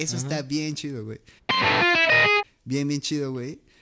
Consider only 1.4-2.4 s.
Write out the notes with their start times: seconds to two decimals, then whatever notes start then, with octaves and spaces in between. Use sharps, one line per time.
1.50 F#2 C6
1.62 G2 A3
1.81 F4
1.95 E4
2.10 A#2 D#5
2.24 G#4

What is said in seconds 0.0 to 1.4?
Eso está bien chido, güey.